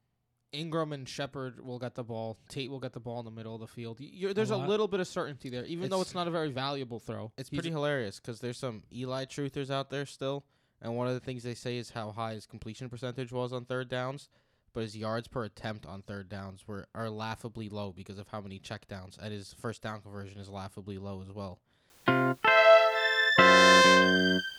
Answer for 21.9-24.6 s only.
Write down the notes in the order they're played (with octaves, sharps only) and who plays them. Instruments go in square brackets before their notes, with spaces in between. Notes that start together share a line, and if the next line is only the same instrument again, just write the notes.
[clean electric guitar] C3 F4
[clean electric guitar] A4 C5 [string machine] E5
[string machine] A6
[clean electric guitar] F#2 F4 E5 [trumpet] C5
[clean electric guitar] F#2 [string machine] G6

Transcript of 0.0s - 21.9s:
Engram and Shepard will get the ball. Tate will get the ball in the middle of the field. You're, there's a, lot. little bit of certainty there, even though It's- it's not a very valuable throw. It's He's- pretty hilarious because there's some Eli truthers out there still, and one of the things they say is how high his completion percentage was on third downs, but his yards per attempt on third downs were are laughably low because of how many checkdowns, and his first down conversion is laughably low as well.